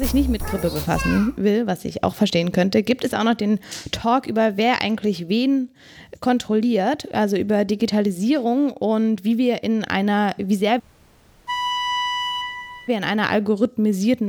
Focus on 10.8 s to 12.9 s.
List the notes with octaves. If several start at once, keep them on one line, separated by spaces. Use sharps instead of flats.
B5